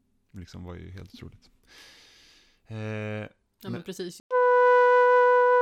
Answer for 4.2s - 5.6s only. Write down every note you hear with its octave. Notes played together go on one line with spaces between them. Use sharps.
B4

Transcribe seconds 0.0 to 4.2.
liksom var ju helt otroligt. Eh, ja men, Men- precis.